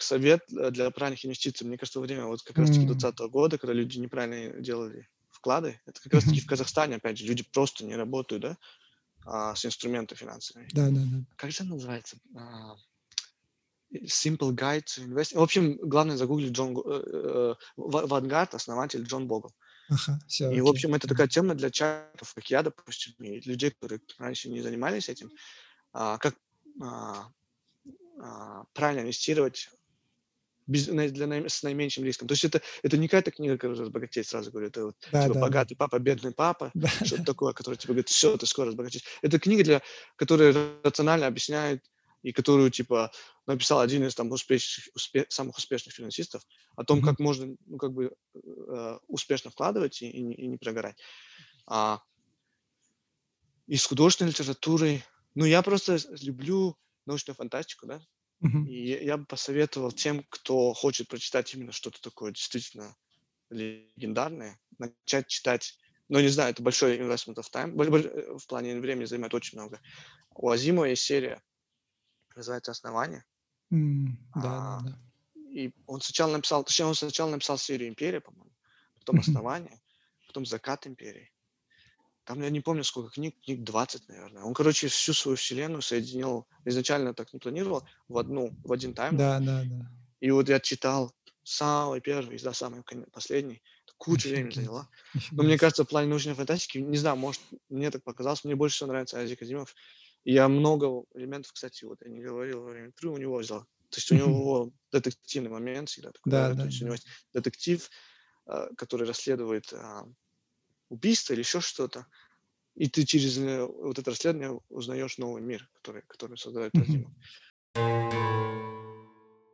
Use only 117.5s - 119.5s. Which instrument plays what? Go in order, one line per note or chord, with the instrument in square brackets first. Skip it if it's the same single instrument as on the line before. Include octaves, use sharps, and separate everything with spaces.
[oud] A#2
A2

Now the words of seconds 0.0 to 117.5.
совет для правильных инвестиций. Мне кажется, во время вот как раз-таки 2020 года, когда люди неправильно делали вклады, это как раз-таки в Казахстане, опять же, люди просто не работают, да, а, с инструментами финансовыми. Да, да, да. Как же это называется? А, Simple Guide to Investing. В общем, главное загуглить Джон э, э, Вангард, основатель Джон Богл. Ага, все, и, окей. в общем, это такая тема для чатов, как я, допустим, и людей, которые раньше не занимались этим, а, как а, а, правильно инвестировать без, для, с наименьшим риском. То есть это, это не какая-то книга, которая разбогатеет, сразу говорю, это вот да, типа, да, богатый да. папа, бедный папа, да. что-то такое, которое тебе говорит, все, ты скоро разбогатеешь. Это книга, для, которая рационально объясняет и которую, типа, написал один из там успеш, успе, самых успешных финансистов о том, mm-hmm. как можно, ну, как бы э, успешно вкладывать и, и, не, и не прогорать. А, из художественной литературы, ну, я просто люблю научную фантастику, да, mm-hmm. и я бы посоветовал тем, кто хочет прочитать именно что-то такое действительно легендарное, начать читать ну, не знаю, это большой investment of time. В плане времени занимает очень много. У Азимова есть серия называется «Основание». Mm, да, а, да, да. И он сначала написал, точнее, он сначала написал серию «Империя», по-моему, потом «Основание», потом «Закат империи». Там я не помню, сколько книг, книг 20, наверное. Он, короче, всю свою вселенную соединил, изначально так не планировал, в одну, в один тайм. Да, да, да. И вот я читал самый первый, да, самый последний. Кучу времени заняло. Но мне кажется, в плане научной фантастики, не знаю, может, мне так показалось, мне больше всего нравится Азик Азимов. Я много элементов, кстати, вот я не говорил во время интервью, у него взял. То есть у него детективный момент всегда такой. Да, да, то есть у него есть детектив, а, который расследует а, убийство или еще что-то. И ты через э, вот это расследование узнаешь новый мир, который, который создает Азимов.